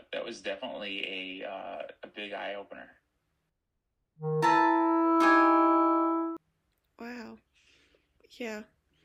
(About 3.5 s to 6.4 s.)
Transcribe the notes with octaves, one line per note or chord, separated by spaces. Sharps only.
D#3
E4 B4 A5 A#5
D#4 G4 G#5